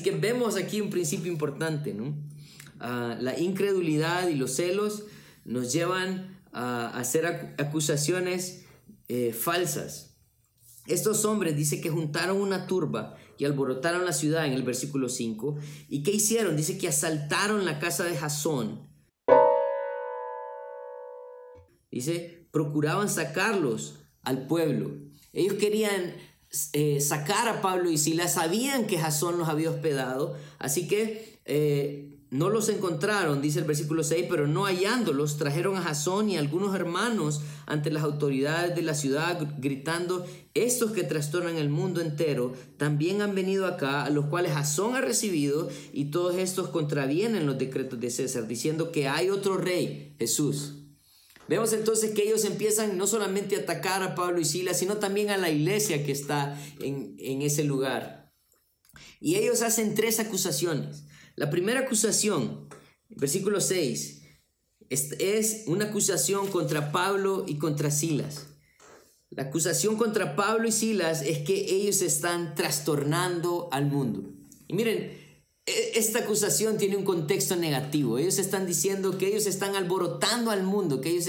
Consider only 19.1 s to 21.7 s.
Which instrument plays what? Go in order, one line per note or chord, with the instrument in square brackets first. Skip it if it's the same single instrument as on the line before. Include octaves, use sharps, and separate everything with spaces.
[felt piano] B4 C#5 D#5 A5 A#5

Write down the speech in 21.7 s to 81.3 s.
Dice, procuraban sacarlos al pueblo. Ellos querían eh, sacar a Pablo y Silas, sabían que Jasón los había hospedado, así que eh, no los encontraron, dice el versículo 6, pero no hallándolos, trajeron a Jasón y algunos hermanos ante las autoridades de la ciudad, gritando, estos que trastornan el mundo entero, también han venido acá, a los cuales Jasón ha recibido, y todos estos contravienen los decretos de César, diciendo que hay otro rey, Jesús. Vemos entonces que ellos empiezan no solamente a atacar a Pablo y Silas, sino también a la iglesia que está en, en ese lugar. Y ellos hacen tres acusaciones. La primera acusación, versículo 6, es una acusación contra Pablo y contra Silas. La acusación contra Pablo y Silas es que ellos están trastornando al mundo. Y miren, e, esta acusación tiene un contexto negativo. Ellos están diciendo que ellos están alborotando al mundo, que ellos